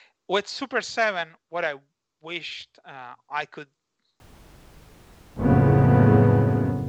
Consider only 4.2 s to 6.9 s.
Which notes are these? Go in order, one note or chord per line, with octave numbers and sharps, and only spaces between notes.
F#1 F2 A2 C#3 B3